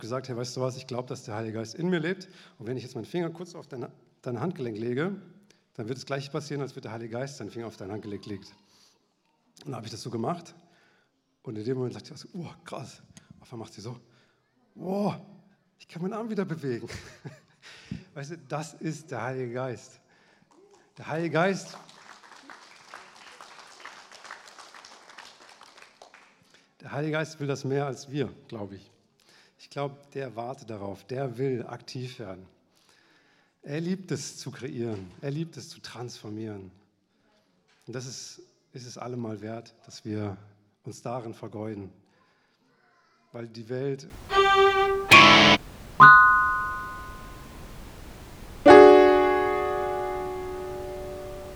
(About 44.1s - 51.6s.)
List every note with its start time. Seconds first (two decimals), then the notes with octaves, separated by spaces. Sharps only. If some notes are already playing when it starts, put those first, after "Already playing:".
44.31 G4
45.12 G#2 D3 E4 C#6 D7 D#7
46.00 C6 D#6 F#6
48.66 D4 F#4 G#4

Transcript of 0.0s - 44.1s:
gesagt, hey, weißt du was, ich glaube, dass der Heilige Geist in mir lebt. Und wenn ich jetzt meinen Finger kurz auf dein, dein Handgelenk lege, dann wird das gleiche passieren, als wird der Heilige Geist seinen Finger auf deine Hand gelegt liegt. Und dann habe ich das so gemacht und in dem Moment sagte ich, so, oh krass. Auf einmal macht sie so, oh, ich kann meinen Arm wieder bewegen. Weißt du, das ist der Heilige Geist. Der Heilige Geist Der Heilige Geist will das mehr als wir, glaube ich. Ich glaube, der wartet darauf, der will aktiv werden. Er liebt es zu kreieren, er liebt es zu transformieren. Und das ist, ist es allemal wert, dass wir uns darin vergeuden. Weil die Welt